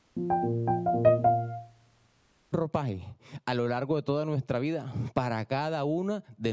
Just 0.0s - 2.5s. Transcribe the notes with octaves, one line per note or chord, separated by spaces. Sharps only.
F3
G5
A#2
F3 G5
F5
A#2
D#5
A#2
F5